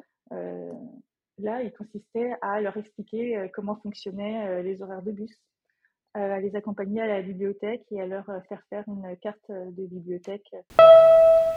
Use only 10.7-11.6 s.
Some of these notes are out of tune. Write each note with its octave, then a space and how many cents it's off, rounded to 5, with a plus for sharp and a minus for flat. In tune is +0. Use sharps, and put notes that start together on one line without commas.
E5 -15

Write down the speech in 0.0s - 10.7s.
là, il consistait à leur expliquer comment fonctionnaient les horaires de bus, à les accompagner à la bibliothèque et à leur faire faire une carte de bibliothèque